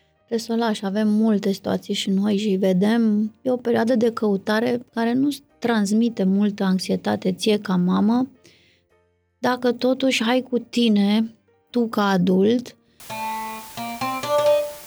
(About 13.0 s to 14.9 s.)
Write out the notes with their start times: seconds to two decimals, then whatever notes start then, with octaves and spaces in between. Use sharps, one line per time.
13.10 A3
13.77 A#3
14.01 C4
14.23 D4
14.38 D4
14.46 D#4